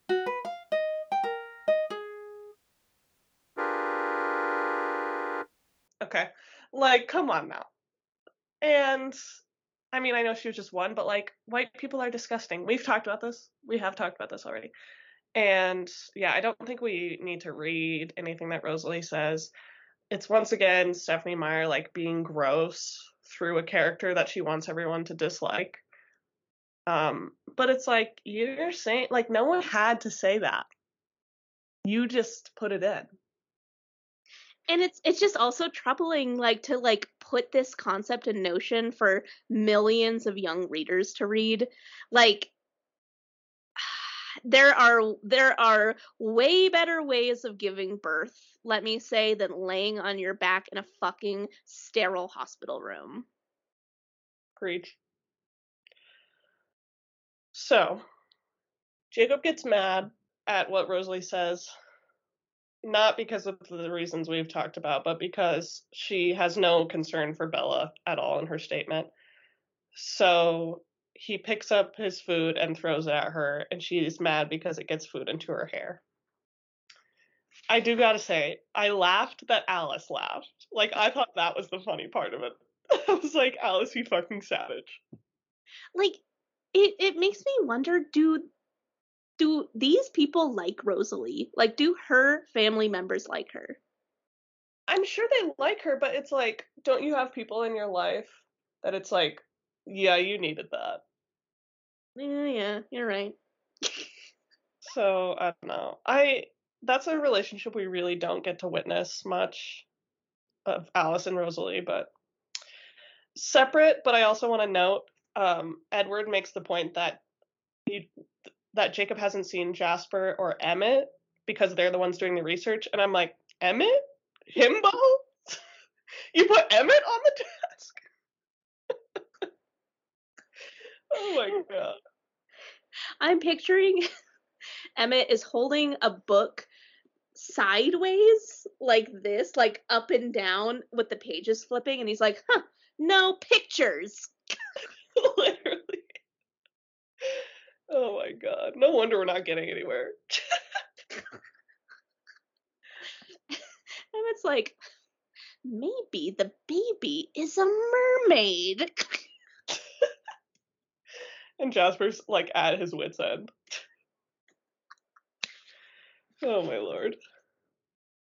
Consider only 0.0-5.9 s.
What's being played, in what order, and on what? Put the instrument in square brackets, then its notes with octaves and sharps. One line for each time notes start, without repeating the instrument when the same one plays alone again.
[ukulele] F#4
B4
F5
D#5
G5
A#4
D#5
G#4
[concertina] D4 F4 G4 G#4 A#4 B4